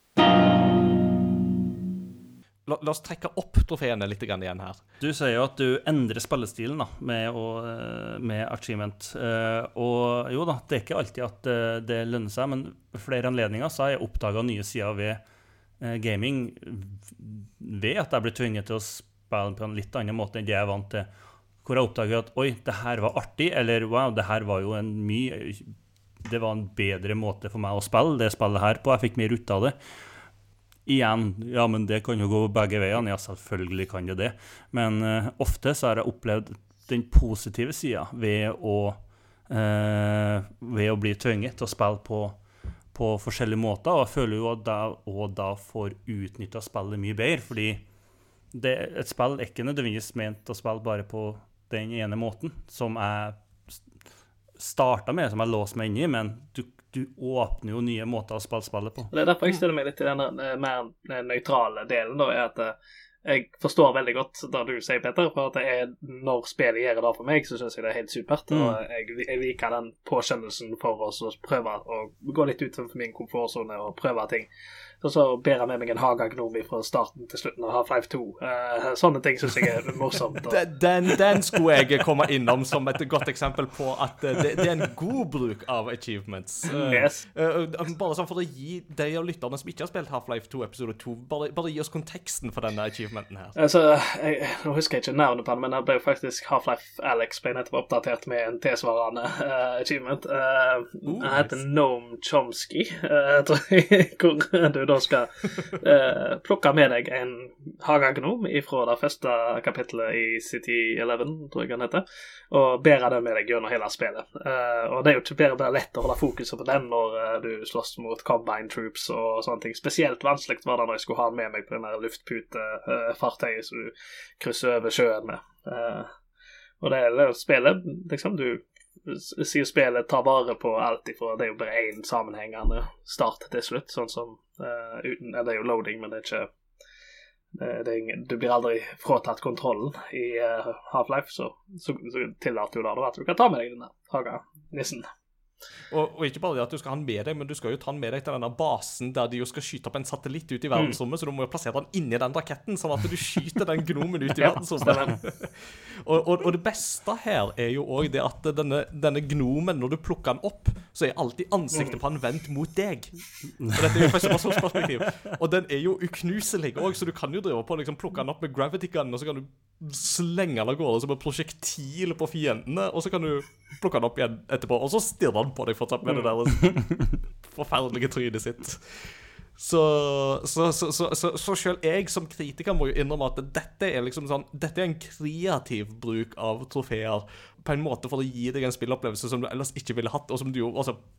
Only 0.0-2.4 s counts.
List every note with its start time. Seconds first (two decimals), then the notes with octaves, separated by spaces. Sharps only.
0.17 B1 G2 F4 D#5 A#5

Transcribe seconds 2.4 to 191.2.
La, la oss trekke opp trofeene litt igjen her. Du sier jo at du endrer spillestilen da, med, å, med achievement. Og jo da, det er ikke alltid at det lønner seg, men flere anledninger så har jeg oppdaga nye sider ved gaming ved at jeg blir tvunget til å spille på en litt annen måte enn det jeg er vant til. Hvor jeg oppdager at oi, det her var artig, eller wow, det her var jo en mye Det var en bedre måte for meg å spille det spillet her på. Jeg fikk mer ut av det. Igjen, ja, men det kan jo gå begge veiene. Ja, selvfølgelig kan det det. Men uh, ofte så har jeg opplevd den positive sida ved å uh, Ved å bli tvunget til å spille på, på forskjellige måter. Og jeg føler jo at jeg òg da får utnytta spillet mye bedre, fordi det, et spill er ikke nødvendigvis ment å spille bare på den ene måten, som jeg starta med, som jeg låste meg inn i, men du, du åpner jo nye måter å spille spillet på. Det er derfor jeg stiller meg litt til den eh, mer eh, nøytrale delen, da, er at eh, jeg forstår veldig godt det du sier, Peter, for at det er når spillet gjør det for meg, så syns jeg det er helt supert. Mm. Og jeg, jeg liker den påskjønnelsen for oss å prøve å gå litt utenfor min komfortsone og prøve ting. Og så ber jeg med meg en hagagnom fra starten til slutten av Half-Life 2. Uh, sånne ting syns jeg er morsomt. Den, den, den skulle jeg komme innom som et godt eksempel på at eh, det, det er en god bruk av achievements. Uh, Yes. eh, eh, bare sånn for å gi de av lytterne som ikke har spilt Half-Life 2 episode 2, bare, bare gi oss konteksten for denne achievementen her. Altså, jeg, Nå husker jeg ikke navnet på den, men det ble faktisk Half-Life Alex ble nettopp oppdatert med en tilsvarende eh, achievement. Uh, Uh, den heter nice. Noam Chomsky, eh, tror jeg, hvor du da skal eh, plukke med deg en hagagnom fra det første kapittelet i City 11, tror jeg den heter, og bære den med deg gjennom hele spillet. Eh, og det er jo ikke bare, bare lett å holde fokuset på den når eh, du slåss mot combine troops og sånne ting. Spesielt vanskelig var det når jeg skulle ha den med meg på den luftputefartøyet som du krysser over sjøen med. Eh, og det er spillet, liksom, du sier spillet tar vare på alt ifra Det er jo bare én sammenhengende start til slutt, sånn som uh, uten Det er jo loading, men det er ikke det, det Du blir aldri fratatt kontrollen i uh, Half-Life, så, så, så tillater jo det at du kan ta med deg denne haga-nissen. Og, og ikke bare det at du skal ha den med deg, men du skal jo ta den med deg til denne basen der de jo skal skyte opp en satellitt ut i verdensrommet, så du må jo plassere den inni den raketten, sånn at du skyter den gnomen ut i verdensrommet. og, og, og det beste her er jo òg det at denne, denne gnomen, når du plukker den opp, så er alltid ansiktet på den vendt mot deg. Og dette er jo perspektiv. Og den er jo uknuselig òg, så du kan jo drive på liksom plukke den opp med gravity gun, og så kan du slenge den av gårde som et prosjektil på fiendene, og så kan du plukke den opp igjen etterpå, og så stirrer den på deg fortsatt med det der forferdelige trynet sitt. Så, så, så, så, så, så selv jeg som kritiker må jo innrømme at dette er liksom sånn Dette er en kreativ bruk av trofeer på en måte for å gi deg en spillopplevelse som du ellers ikke ville hatt, og som du jo altså,